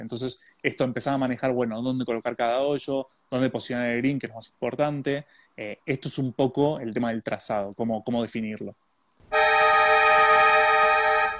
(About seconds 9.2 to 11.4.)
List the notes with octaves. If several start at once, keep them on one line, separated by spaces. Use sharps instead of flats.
A4 D#5 G5 G#5 D#6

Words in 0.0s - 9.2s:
Entonces, esto empezaba a manejar, bueno, dónde colocar cada hoyo, dónde posicionar el green, que es lo más importante. Eh, esto es un poco el tema del trazado, cómo, cómo definirlo.